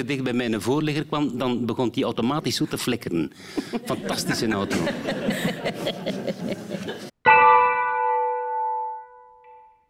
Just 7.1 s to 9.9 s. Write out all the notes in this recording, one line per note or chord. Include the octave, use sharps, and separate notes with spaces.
B4 A5 B5 D6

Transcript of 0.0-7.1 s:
dicht bij mijn voorligger kwam, dan begon die automatisch zo te flikkeren. Fantastische auto.